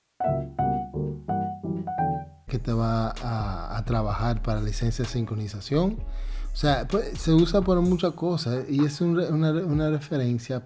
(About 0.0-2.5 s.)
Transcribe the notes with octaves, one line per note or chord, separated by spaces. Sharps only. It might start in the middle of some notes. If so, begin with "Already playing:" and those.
F#5
C#2 C#3 F#3 A#3 E5
C#2 B2 G3 A#3 F#5
D2 D3 G3 A#3
G2 E3 G3 A#3 F#5
F#2 E3 G3
F#5
E2 D3 F#3 G5